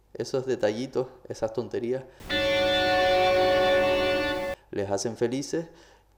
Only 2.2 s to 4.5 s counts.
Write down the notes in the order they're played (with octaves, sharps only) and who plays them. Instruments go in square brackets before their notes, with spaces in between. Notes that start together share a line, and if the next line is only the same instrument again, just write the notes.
[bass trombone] G#2 [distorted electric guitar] D4 [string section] F#4 [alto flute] C#5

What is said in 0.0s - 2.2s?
esos detallitos, esas tonterías